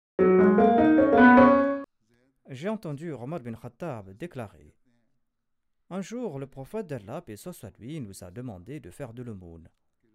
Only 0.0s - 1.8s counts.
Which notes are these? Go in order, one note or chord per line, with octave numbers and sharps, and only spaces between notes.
F#3
G#3
A#3
D#4
C#4
A#3
B3
C#4